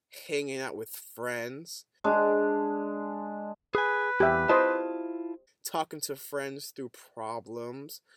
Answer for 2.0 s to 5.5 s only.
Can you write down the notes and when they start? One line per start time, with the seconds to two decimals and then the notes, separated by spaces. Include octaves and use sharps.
2.04 G#3 D4
3.75 G#4 B4 G#5
4.20 E2 G4 E5
4.49 E4 F4 C5 D#5 A5